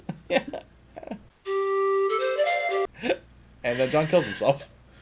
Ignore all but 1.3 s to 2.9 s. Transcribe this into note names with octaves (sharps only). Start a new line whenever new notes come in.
G4
A4
C5
D5
F5
G4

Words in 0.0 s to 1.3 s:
and